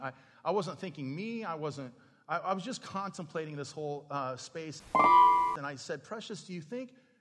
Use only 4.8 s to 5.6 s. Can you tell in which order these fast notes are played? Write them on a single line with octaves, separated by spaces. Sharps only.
C6 D6 B5